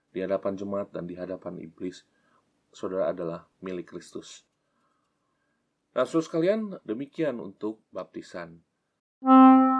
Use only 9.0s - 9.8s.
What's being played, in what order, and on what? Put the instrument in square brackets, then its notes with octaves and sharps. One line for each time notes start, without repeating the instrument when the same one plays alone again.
[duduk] C4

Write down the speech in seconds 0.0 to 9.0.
di hadapan jemaat dan di hadapan iblis, saudara adalah milik Kristus. Nah, saudara sekalian, demikian untuk baptisan.